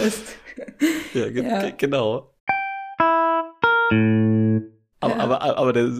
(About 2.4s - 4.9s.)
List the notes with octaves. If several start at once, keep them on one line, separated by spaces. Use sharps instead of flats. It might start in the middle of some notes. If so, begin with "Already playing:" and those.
G5
E4
A#4
A2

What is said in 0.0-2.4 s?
ist. Ja, ge ja. genau.